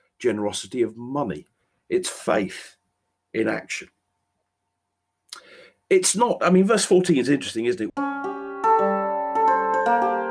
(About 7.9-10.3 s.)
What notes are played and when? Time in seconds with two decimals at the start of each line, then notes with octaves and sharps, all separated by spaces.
7.97 C#4
8.24 G4
8.64 A4
8.79 G3
9.35 A4
9.48 C5
9.74 C5
9.86 A#3
10.02 G4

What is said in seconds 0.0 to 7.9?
generosity of money. It's faith in action it's not i mean verse 14 is interesting isn't it?